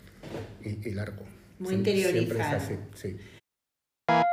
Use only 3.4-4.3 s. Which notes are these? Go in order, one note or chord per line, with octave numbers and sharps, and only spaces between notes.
E3 A#3 F5 G#5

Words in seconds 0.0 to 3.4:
y, y largo. Muy interiorizado. Siempre es así, sí.